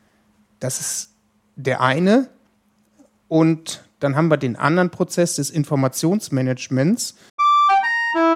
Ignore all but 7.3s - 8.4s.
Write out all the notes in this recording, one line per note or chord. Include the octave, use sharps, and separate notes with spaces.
D6
G5
A#5
E4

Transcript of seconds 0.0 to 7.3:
Das ist der eine. Und dann haben wir den anderen Prozess des Informationsmanagements.